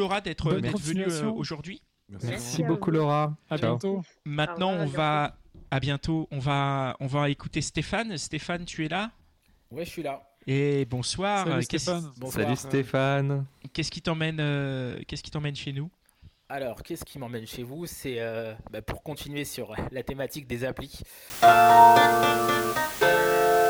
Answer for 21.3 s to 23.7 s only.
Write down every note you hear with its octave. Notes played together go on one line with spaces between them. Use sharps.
A#2 F4
A3
D#4
D4
D4
D4
D#4
D3 F3 A3 A4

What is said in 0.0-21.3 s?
Laura d'être venue euh, aujourd'hui. Merci. Beaucoup. Laura. À Ciao. bientôt. Maintenant on va à bientôt. On va on va écouter Stéphane. Stéphane, tu es là? Ouais, je suis là. Et bonsoir. Salut Stéphane. Bonsoir. Salut Stéphane. Qu'est-ce qui t'emmène euh, Qu'est-ce qui t'emmène chez nous? Alors, qu'est-ce qui m'emmène chez vous? C'est euh, bah, pour continuer sur la thématique des applis.